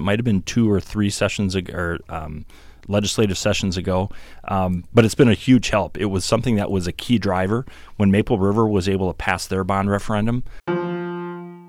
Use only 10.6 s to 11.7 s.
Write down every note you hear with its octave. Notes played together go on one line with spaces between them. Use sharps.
F3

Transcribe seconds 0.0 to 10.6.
It might have been two or three sessions ago, or um, legislative sessions ago. Um, but it's been a huge help. It was something that was a key driver when Maple River was able to pass their bond referendum.